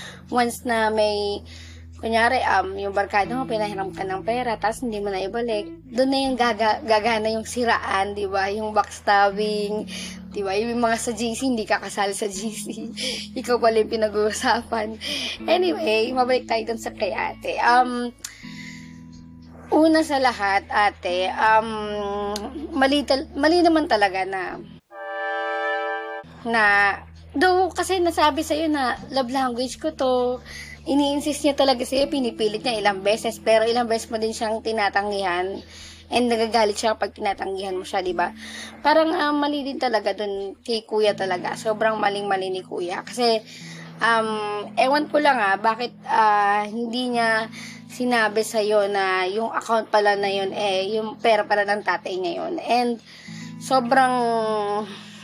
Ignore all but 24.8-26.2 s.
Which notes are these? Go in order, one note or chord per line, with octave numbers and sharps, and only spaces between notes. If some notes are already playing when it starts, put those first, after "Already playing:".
E4 A4 D5 G5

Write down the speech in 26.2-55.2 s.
na, though, kasi nasabi sa'yo na love language ko to, ini-insist niya talaga sa'yo, pinipilit niya ilang beses, pero ilang beses mo din siyang tinatanggihan and nagagalit siya kapag tinatanggihan mo siya, di ba? Parang uh, mali din talaga dun kay kuya talaga. Sobrang maling-mali ni kuya. Kasi, um, ewan ko lang ah, bakit uh, hindi niya sinabi sa'yo na yung account pala na yun, eh, yung pera pala ng tatay niya yun. And, sobrang